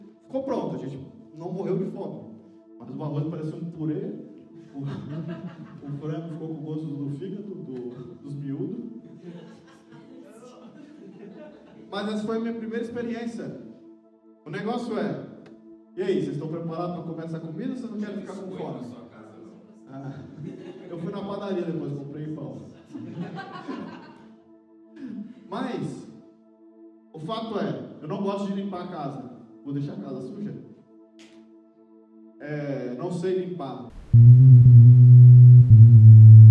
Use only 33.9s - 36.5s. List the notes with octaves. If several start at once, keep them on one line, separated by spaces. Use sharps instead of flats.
A#2
B2
C3
B2
B2
A#2
B2
A2
A#2
A2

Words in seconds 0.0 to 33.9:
ficou pronto, a gente não morreu de fome. Mas o arroz parecia um purê, o, o frango ficou com o gosto do fígado, do, dos miúdos. Mas essa foi a minha primeira experiência. O negócio é, e aí, vocês estão preparados para comer essa comida ou vocês não querem ficar com fome? Ah, eu fui na padaria depois, comprei pão. Mas, o fato é, eu não gosto de limpar a casa. Vou deixar a casa suja. É, não sei limpar.